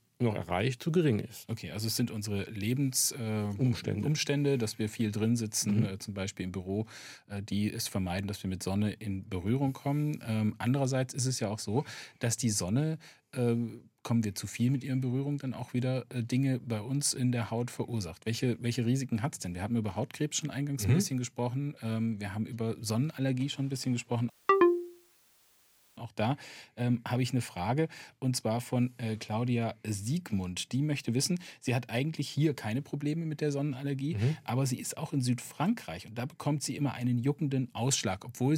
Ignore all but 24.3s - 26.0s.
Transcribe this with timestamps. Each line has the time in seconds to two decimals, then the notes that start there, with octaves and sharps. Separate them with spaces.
24.49 G4
24.61 F4